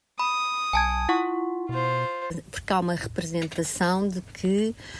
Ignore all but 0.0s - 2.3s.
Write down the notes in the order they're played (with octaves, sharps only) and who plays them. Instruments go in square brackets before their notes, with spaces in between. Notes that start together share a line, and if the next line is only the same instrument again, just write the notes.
[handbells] B5 [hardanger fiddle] D#6
[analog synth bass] B1 [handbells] G#5 A5 G#6
[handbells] E4 F#5 C#6 [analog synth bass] F4
[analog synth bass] B2 [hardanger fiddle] F4 C5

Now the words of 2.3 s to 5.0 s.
porque há uma representação de que